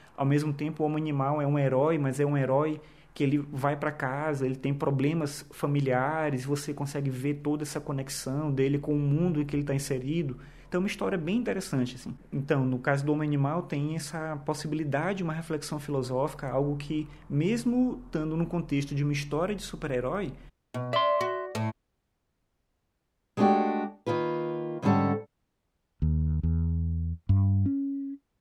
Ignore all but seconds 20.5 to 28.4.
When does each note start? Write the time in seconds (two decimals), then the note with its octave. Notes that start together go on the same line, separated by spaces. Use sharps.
20.74 B2
20.93 D5 E5 C6
21.21 F#4
21.55 A2
23.37 G#3 A3 B3 D4 F#4 G4
24.06 D#3 A#3 F4 B4
24.82 G#2 D3 G3 C#4 A4 F#5
26.02 D#2
26.43 E2
27.29 G2
27.66 C#4